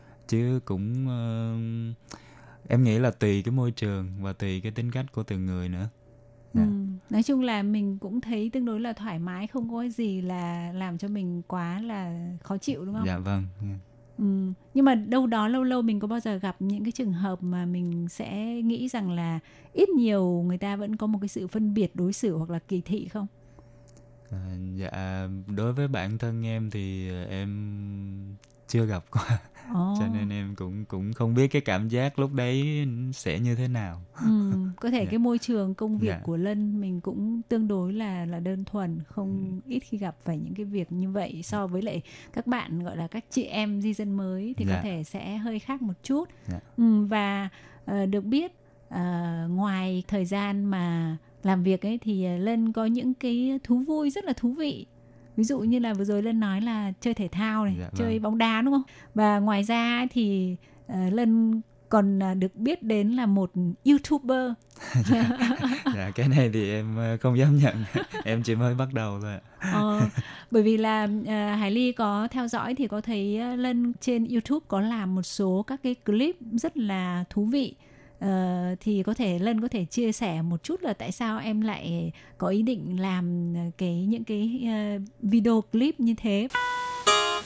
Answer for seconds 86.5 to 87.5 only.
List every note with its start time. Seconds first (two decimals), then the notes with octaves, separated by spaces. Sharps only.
86.55 B4
87.07 F4 G#4 D#5 D6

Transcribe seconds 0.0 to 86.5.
chứ cũng ờ, em nghĩ là tùy cái môi trường và tùy cái tính cách của từng người nữa Dạ. Ừ. Nói chung là mình cũng thấy tương đối là thoải mái, không có gì là làm cho mình quá là khó chịu đúng không? dạ vâng Ừ. Nhưng mà đâu đó lâu lâu mình có bao giờ gặp những cái trường hợp mà mình sẽ nghĩ rằng là ít nhiều người ta vẫn có một cái sự phân biệt đối xử hoặc là kỳ thị không? À, dạ đối với bản thân em thì em chưa gặp qua Ồ. cho nên em cũng cũng không biết cái cảm giác lúc đấy sẽ như thế nào Ừ, có thể Dạ. cái môi trường công việc Dạ. của Lân mình cũng tương đối là là đơn thuần, không ít khi gặp phải những cái việc như vậy so với lại các bạn gọi là các chị em di dân mới thì có Dạ. thể sẽ hơi khác một chút. Dạ. Ừ, và ờ, được biết ờ, ngoài thời gian mà làm việc ấy thì ờ, Lân có những cái thú vui rất là thú vị. Ví dụ như là vừa rồi Lân nói là chơi thể thao này, Dạ, vâng. chơi bóng đá đúng không? Và ngoài ra thì ờ, Lân còn à, được biết đến là một youtuber dạ cái này thì em không dám nhận em chỉ mới bắt đầu thôi ạ. Ờ, bởi vì là à, Hải Ly có theo dõi thì có thấy à, Lân trên YouTube có làm một số các cái clip rất là thú vị Ờ, thì có thể Lân có thể chia sẻ một chút là tại sao em lại có ý định làm cái những cái à, video clip như thế?